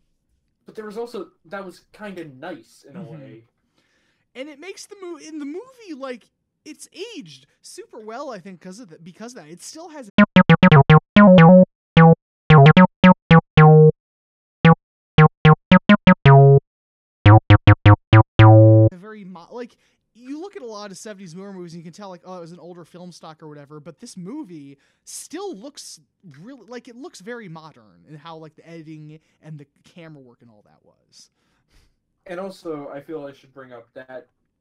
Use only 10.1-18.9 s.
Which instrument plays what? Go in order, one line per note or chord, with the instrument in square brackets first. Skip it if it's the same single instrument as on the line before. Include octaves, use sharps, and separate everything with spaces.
[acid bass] G#3
F#3
E3
F#3
D#3
C#3
D#3
G#3
F#3
E3
F#3
E3
D#3
C#3
D#3
F#3
F#3
E3
D#3
E3
D#3
D#3
F#3
G#3
F#3
C#3
G#2
A2
G#2
G#2
G#2
A2
A2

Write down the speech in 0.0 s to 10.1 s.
But there was also that was kind of nice in a Mhm. way. and it makes the movie in the movie like it's aged super well i think because of that because of that it still has